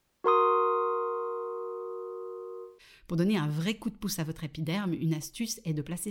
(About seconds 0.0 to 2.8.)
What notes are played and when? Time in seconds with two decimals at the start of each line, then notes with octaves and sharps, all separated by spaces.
0.24 F#4 A#4 C6 D#6